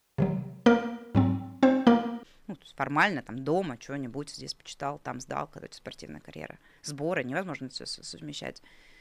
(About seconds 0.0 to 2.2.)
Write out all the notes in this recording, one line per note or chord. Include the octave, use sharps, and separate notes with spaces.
C3 D#3 F#3
A#3 A#4
G#2 F#3 C4
C4 C5
A#3 A#4